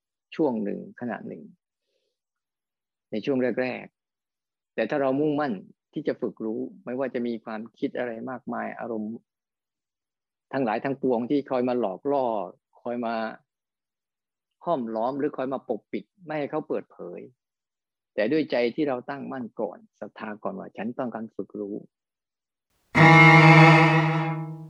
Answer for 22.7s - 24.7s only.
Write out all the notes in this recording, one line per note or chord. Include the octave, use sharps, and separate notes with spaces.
D#3 E3